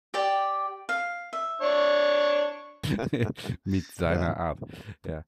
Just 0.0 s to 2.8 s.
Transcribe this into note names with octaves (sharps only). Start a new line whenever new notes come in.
G4 D5 G5
F5
E5
D4 C#5